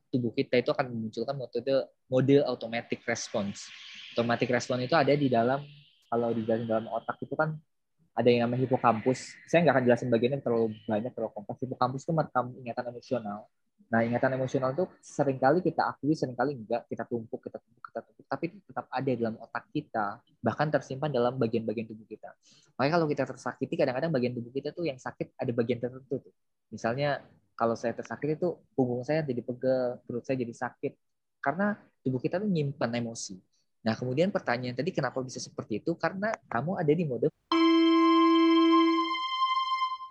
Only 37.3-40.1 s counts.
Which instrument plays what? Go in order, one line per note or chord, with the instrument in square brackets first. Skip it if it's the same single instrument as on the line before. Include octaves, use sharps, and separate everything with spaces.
[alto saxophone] E4 [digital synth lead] C6